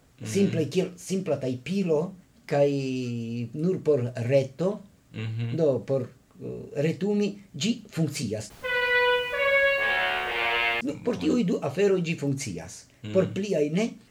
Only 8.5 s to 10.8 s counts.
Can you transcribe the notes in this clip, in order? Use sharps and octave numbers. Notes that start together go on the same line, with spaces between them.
B4
C#5
D2
A#2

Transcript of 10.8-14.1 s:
No, por tiuj du afero gi funkcias. Mm. Por pliaj ne,